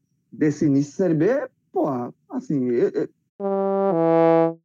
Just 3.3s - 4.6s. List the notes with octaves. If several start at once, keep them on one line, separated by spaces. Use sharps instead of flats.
G3
E3